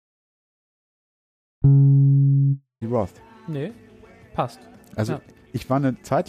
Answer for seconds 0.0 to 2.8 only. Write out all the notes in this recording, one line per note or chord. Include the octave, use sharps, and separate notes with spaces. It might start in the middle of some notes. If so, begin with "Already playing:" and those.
C#3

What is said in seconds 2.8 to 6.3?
Lee Roth. Nee, passt. Also Ja. Ich war eine Zeit